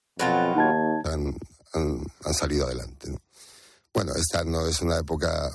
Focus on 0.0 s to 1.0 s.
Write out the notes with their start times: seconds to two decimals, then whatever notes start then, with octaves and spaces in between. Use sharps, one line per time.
0.19 F2 B2 F#3 F4
0.56 D#2 D#4 A5 G#6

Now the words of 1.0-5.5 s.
han, han, salido adelante. ¿no? Bueno, esta no es una época,